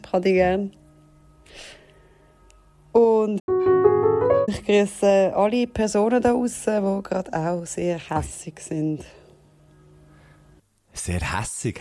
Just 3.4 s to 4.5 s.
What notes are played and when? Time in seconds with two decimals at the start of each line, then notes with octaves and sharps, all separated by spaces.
3.48 F#4
3.66 F#4
3.84 G#4
4.03 A4
4.21 B4
4.30 C#5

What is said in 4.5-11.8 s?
ich grüße alle Personen da draußen, die gerade auch sehr hässig sind. Sehr hässig.